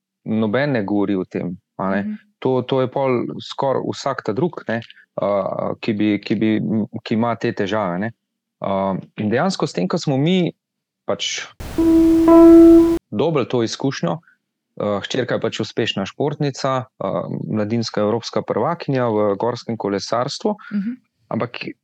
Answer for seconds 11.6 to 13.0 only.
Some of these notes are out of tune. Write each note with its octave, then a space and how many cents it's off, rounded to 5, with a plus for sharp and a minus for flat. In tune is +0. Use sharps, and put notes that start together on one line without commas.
E4 -15
E4 +15